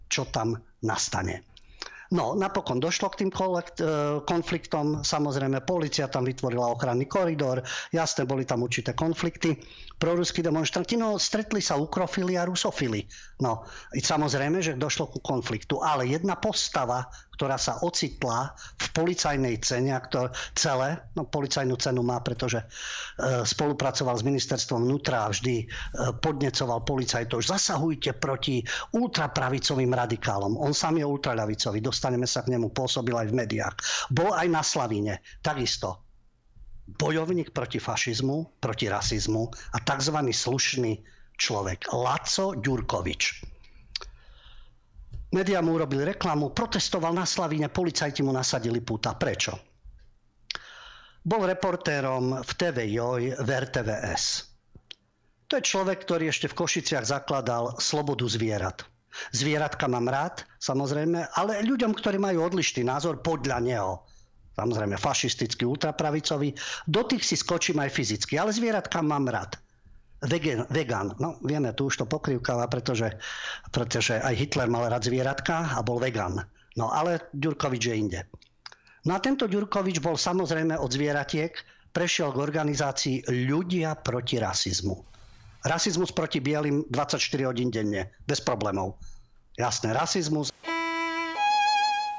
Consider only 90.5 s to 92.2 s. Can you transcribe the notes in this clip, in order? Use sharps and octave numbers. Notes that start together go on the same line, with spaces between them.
E4
G#5